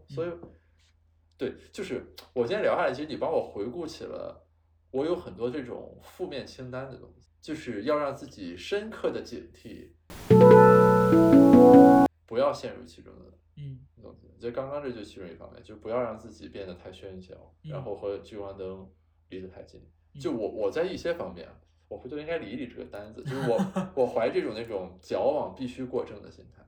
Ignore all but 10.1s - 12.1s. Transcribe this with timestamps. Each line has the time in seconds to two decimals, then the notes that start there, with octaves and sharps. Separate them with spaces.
10.30 B2 F#3 A3 A4
10.41 B4
10.51 A4
11.12 E4
11.33 C#4
11.53 B3
11.74 C#4